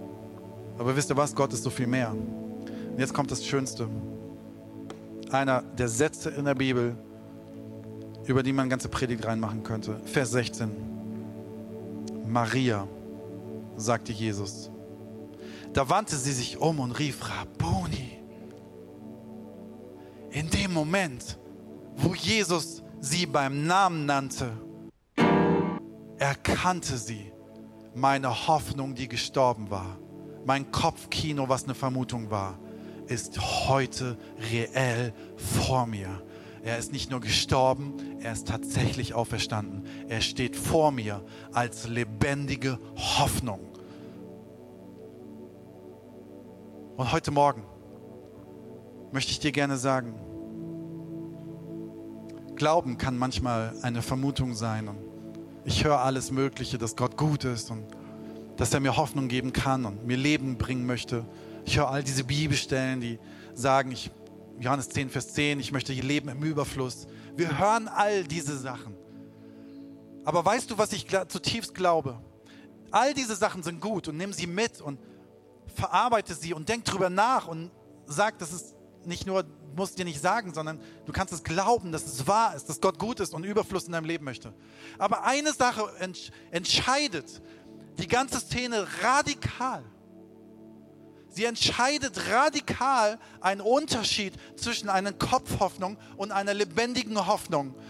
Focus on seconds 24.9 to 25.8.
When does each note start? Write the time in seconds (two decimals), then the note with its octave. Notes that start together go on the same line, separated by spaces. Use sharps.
25.18 F2 E3 G3 A#3 D4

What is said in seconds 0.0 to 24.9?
Aber wisst ihr was? Gott ist so viel mehr. Und jetzt kommt das Schönste. Einer der Sätze in der Bibel, über die man eine ganze Predigt reinmachen könnte. Vers 16. Maria, sagte Jesus. Da wandte sie sich um und rief, Rabboni. In dem Moment, wo Jesus sie beim Namen nannte,